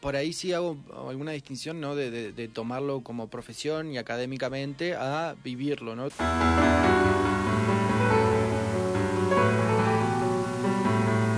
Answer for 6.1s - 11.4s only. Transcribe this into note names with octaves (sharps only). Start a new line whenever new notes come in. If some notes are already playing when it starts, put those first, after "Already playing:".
E2 E4
E2 E4
D4
E2 E4
G2 F#4
G2
G2
A2
G3
A2
B4
F#2 A4
F#2
F#2
F#3
G2
F#3
C#5
A2 B4
E3
A4
E3
G4
B2
F#3
B2
G3
A2
A2